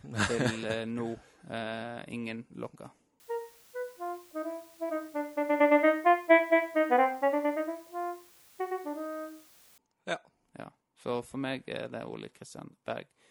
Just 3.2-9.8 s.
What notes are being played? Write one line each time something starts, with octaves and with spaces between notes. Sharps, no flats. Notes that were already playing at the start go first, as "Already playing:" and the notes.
A#4
B4
F4
D#4
E4
E4
D#4
D4
D4
D4
D4
D4
D#4
F4
E4
E4
D#4
B3
C4
C#4
D4
D4
D#4
E4
F4
F#4
F#4
D4
D#4